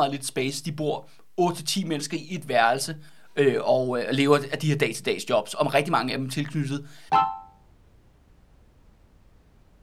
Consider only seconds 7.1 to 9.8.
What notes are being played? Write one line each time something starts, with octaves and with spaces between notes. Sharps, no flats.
G5 A5 C6 E6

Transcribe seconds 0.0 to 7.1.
meget lidt space. De bor 8-10 mennesker i et værelse, øh, og øh, lever af de her dag-til-dags jobs, og rigtig mange af dem tilknyttet